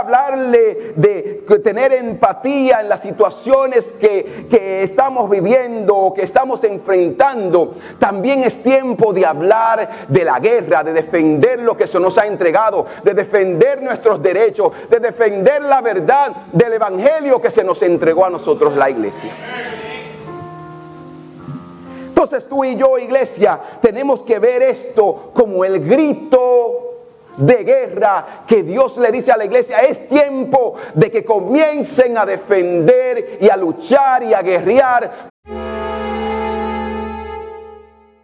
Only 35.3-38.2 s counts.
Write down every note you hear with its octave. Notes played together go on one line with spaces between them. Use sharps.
D2 G#4 A4